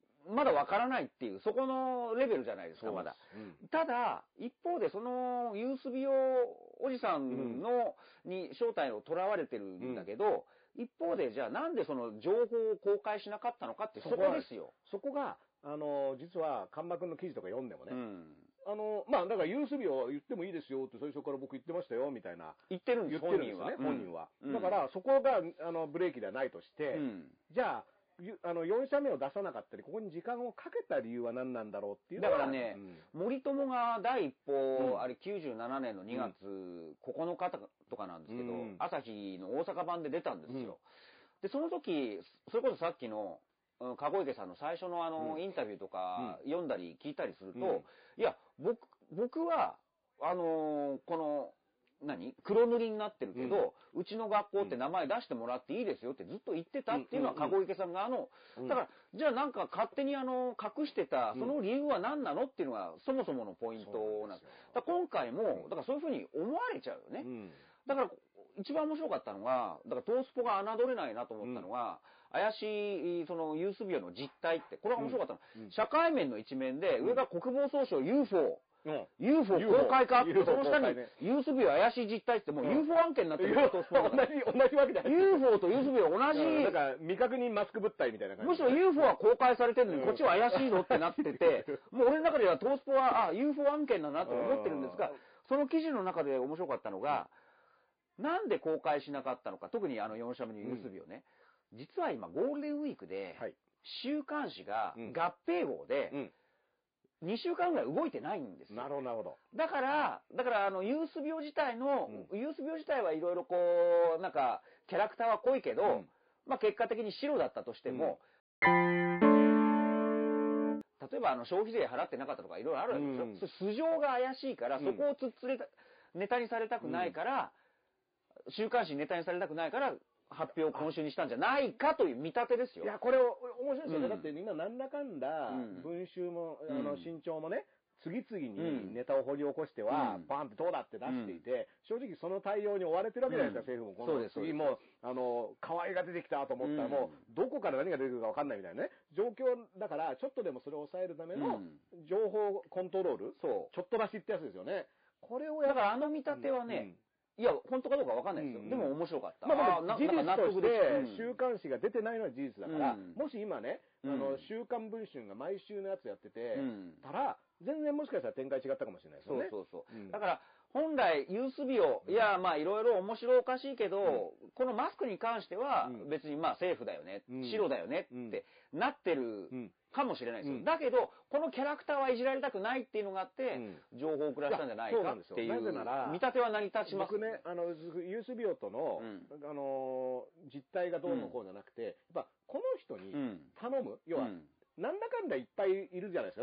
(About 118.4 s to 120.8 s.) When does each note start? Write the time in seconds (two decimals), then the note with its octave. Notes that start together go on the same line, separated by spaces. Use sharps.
118.62 F3 G5 B5 A6 B6 C7
119.22 A3 D4 C#5 C6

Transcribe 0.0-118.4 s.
まだわからないっていう、そこのレベルじゃないですか、まだ。うんただ、一方でそのユースビオおじさんの、に正体を囚われてるんだけど、一方でじゃあなんでその情報を公開しなかったのかってそこですよ。そこが、あの、実は、神馬くんの記事とか読んでもね、うん。あの、まあ、だから、ユース日を言ってもいいですよって最初から僕言ってましたよ、みたいな。言ってるんです、言ってるんですよね、本本人は。うんだから、そこが、あの、ブレーキではないとして、うんじゃあ、ゆ あの、4社目を出さなかったり、ここに時間をかけた理由は何なんだろうっていうだからね、うん。森友が第一報、うん。あれ97年の2月9日 とかなんですけど、うん。朝日の大阪版で出たんですよ。で、その時、それこそさっきの、うん籠池さんの最初のあの、うん。インタビューとか、うん。読んだり聞いたりすると、うん。いや、僕、僕は、あのーこの、何？黒塗りになってるけど、うちの学校って名前出してもらっていいですよってずっと言ってたっていうのは、籠池さんがあの、うん。だから、じゃあなんか勝手にあの、隠してた、その理由は何なのっていうのが、そもそものポイントなんです。だ今回も、だからそういうふうに思われちゃうよね。うん。だから、一番面白かったのが、だからトースポが侮れないなと思ったのが、怪しい、そのユースビオの実態って、これは面白かったの。社会面の一面で、上が国防総省 UFO、うん。UFO 公開か？って、その下に公開ね。ユースビオ怪しい実態ってもううん UFO 案件になってる同じ、同じわけじゃない。UFO とユースビオ同じ、なん。か、未確認マスク物体みたいな感じ。むしろ UFO は公開されてるのに、うん。こっちは怪しいぞってなってて、 もう俺の中ではトースポは、あ、UFO 案件だなと思ってるんですがうん、その記事の中で面白かったのが、なんで公開しなかったのか、特にあの4社目のユースビをね、実は今ゴールデンウィークではい、週刊誌がうん。合併号でうん。2週間ぐらい動いてないんですよ。なるほど、なるほど。だから、だから、あの、ユース病自体の、うユース病自体はいろいろこう、なんか、キャラクターは濃いけど、うんまあ結果的に白だったとしても、